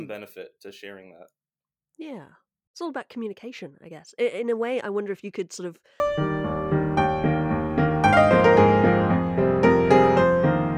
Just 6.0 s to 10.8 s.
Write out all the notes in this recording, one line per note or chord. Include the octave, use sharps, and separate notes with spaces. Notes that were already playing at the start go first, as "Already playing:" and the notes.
Already playing: D5
D#3 G3
D#2
D#3 G3
D#2 G5
D#3 A#3
D#2
D#3 A#3
G#2 G5
F5
D#5
F3 A#3 C5
A#4
G#2 G#4
F3 A#3
F2
C3 G3 C4
F2 A#4
C3 G3 C4 G#4
F2 C5
D#3 A#3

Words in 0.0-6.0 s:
some benefit to sharing that. Yeah it's all about communication i guess. In a way i wonder if you could sort of